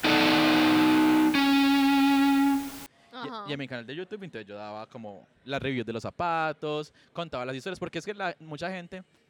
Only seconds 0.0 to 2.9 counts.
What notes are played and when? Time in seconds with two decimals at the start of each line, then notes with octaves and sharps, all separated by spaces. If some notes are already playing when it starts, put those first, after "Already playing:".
0.04 B3 D#4 A4 D5 F#5
1.35 C#4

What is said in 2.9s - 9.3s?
Y-. Y, en mi canal de YouTube, entonces yo daba como las reviews de los zapatos, contaba las historias, porque es que la- mucha gente